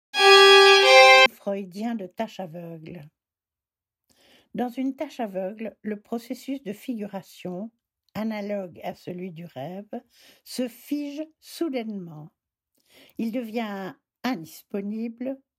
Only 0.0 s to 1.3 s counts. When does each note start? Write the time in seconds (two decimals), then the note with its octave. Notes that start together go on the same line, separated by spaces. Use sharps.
0.15 G4 G#5
0.84 C5 G5